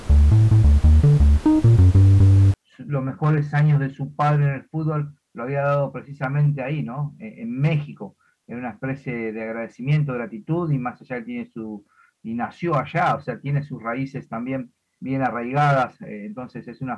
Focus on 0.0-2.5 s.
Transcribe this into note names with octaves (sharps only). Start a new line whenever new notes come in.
D2
A2
A2
D2
D#2
D3
D2
D#4
A#2
F#2
G2
G2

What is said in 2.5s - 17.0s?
los mejores años de su padre en el fútbol lo había dado precisamente ahí, ¿no? En, México, en una especie de agradecimiento, gratitud, y más allá tiene su, y nació allá, o sea, tiene sus raíces también bien arraigadas, eh, entonces es una